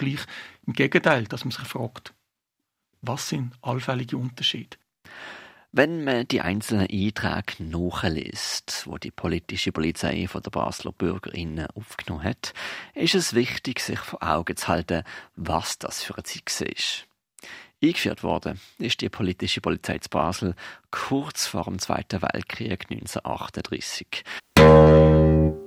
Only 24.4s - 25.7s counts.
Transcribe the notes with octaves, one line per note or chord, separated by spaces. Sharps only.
D#2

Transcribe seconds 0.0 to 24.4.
gleich. Im Gegenteil, dass man sich fragt, was sind allfällige Unterschiede? Wenn man die einzelnen Einträge nachliest, wo die politische Polizei von der Basler BürgerInnen aufgenommen hat, ist es wichtig, sich vor Augen zu halten, was das für eine Zeit war. Eingeführt worden ist die politische Polizei zu Basel kurz vor dem Zweiten Weltkrieg 1938